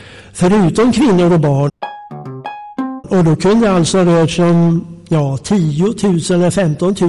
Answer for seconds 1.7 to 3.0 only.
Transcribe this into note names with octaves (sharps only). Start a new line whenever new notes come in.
G#5
D2
C3
G#5
C4